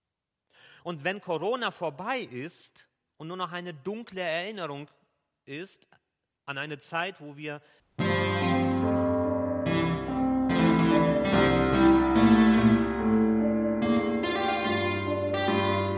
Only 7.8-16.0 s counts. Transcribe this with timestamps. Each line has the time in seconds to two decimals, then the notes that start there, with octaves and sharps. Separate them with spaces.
8.00 G2 F3
8.41 C4
8.82 F2
9.25 D4
9.66 C2 E3
10.08 C4
10.49 D2 F3
10.58 E3
10.79 E3
10.91 D4
11.25 G3
11.32 C2 F3
11.73 G3 E4
12.16 A#2 A3
12.57 A#2
12.99 A2
13.40 D4
13.82 E2 A#3
14.23 D4 F4
14.35 G4
14.48 F4
14.64 G2 F4
15.06 D4
15.34 G4
15.48 G2 F4